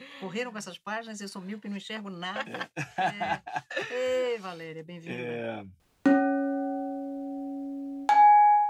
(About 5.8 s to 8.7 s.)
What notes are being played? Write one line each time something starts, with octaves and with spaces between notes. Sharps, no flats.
C#4
G#5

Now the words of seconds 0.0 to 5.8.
correram com essas páginas, eu sou míope e não enxergo nada. É. Ei, Valéria, bem-vinda. É,